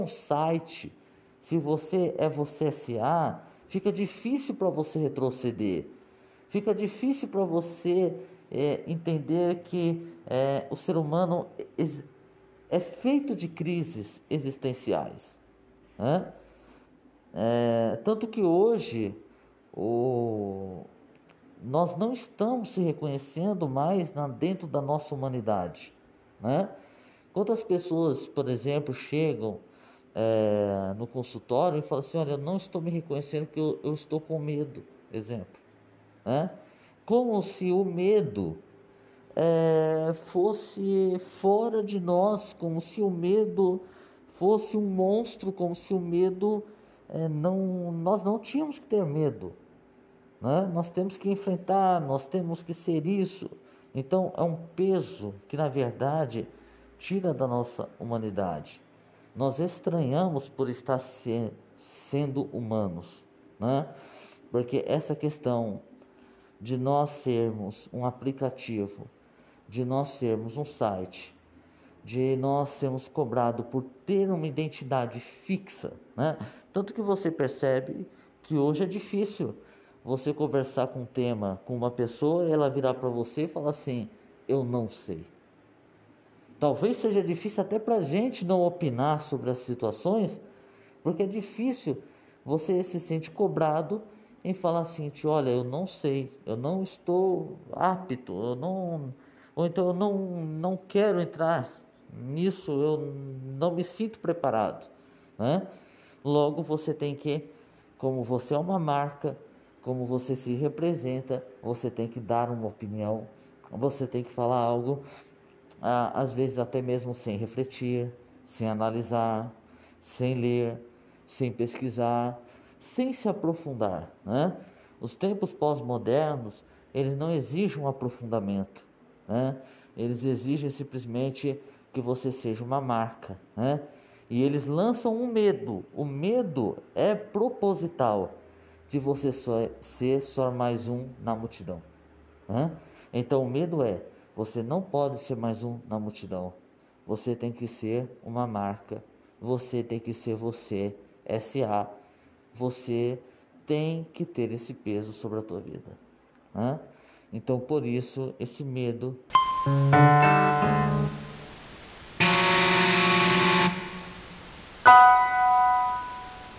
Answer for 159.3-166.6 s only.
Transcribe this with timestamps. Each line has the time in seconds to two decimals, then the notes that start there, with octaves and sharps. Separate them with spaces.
159.35 C6
159.66 C#3
159.93 D3
160.23 G3 D#4 A4
160.62 D2 G#2 G#3
162.21 F3 F#3
164.86 F#5 B5 D#6 F#6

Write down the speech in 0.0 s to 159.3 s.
um site, se você é você SA, fica difícil para você retroceder, fica difícil para você é, entender que é, o ser humano é feito de crises existenciais. Né? É, tanto que hoje o, nós não estamos se reconhecendo mais na, dentro da nossa humanidade. Né? Quantas pessoas, por exemplo, chegam é, no consultório e fala assim: Olha, eu não estou me reconhecendo que eu, eu estou com medo. Exemplo. Né? Como se o medo é, fosse fora de nós, como se o medo fosse um monstro, como se o medo é, não. Nós não tínhamos que ter medo. Né? Nós temos que enfrentar, nós temos que ser isso. Então é um peso que, na verdade, tira da nossa humanidade nós estranhamos por estar se, sendo humanos, né? Porque essa questão de nós sermos um aplicativo, de nós sermos um site, de nós sermos cobrados por ter uma identidade fixa, né? Tanto que você percebe que hoje é difícil você conversar com um tema com uma pessoa e ela virar para você e falar assim: "Eu não sei". Talvez seja difícil até para a gente não opinar sobre as situações, porque é difícil você se sente cobrado em falar assim, olha, eu não sei, eu não estou apto, eu não, ou então eu não, não quero entrar nisso, eu não me sinto preparado, né? Logo você tem que, como você é uma marca, como você se representa, você tem que dar uma opinião, você tem que falar algo, às vezes até mesmo sem refletir, sem analisar, sem ler, sem pesquisar, sem se aprofundar. Né? Os tempos pós-modernos, eles não exigem um aprofundamento. Né? Eles exigem simplesmente que você seja uma marca. Né? E eles lançam um medo. O medo é proposital de você só, ser só mais um na multidão. Né? Então o medo é: você não pode ser mais um na multidão. Você tem que ser uma marca. Você tem que ser você, SA você tem que ter esse peso sobre a tua vida. Né? Então, por isso, esse medo